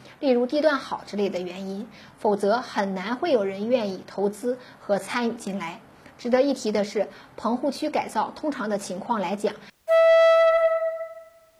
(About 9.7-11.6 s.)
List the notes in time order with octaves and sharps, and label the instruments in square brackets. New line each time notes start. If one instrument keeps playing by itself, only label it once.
[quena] E5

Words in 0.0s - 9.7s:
例如地段好之类的原因，否则很难会有人愿意投资和参与进来。值得一提的是，棚户区改造通常的情况来讲，